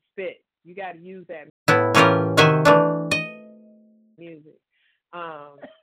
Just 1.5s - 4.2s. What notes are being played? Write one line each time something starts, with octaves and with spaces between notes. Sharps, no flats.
A2 B3 E4
A2 E3 C#4 F4 G4 A#4
C3 D#3 F#4 C5 E5 G#5
E3 A3 D4
D#5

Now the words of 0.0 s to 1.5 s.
spit. You got to use that